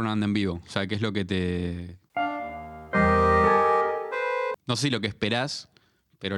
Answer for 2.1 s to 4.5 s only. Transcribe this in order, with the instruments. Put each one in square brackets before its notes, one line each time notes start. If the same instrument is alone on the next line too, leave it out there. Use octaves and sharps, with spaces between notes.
[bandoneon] D4 [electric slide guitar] F5
[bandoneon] D#2
[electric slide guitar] E2 G3 C5 [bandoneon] G4 A#4 D#5
[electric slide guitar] A4 G#5
[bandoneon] B4 C5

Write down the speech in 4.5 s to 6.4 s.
No sé si lo que esperás, pero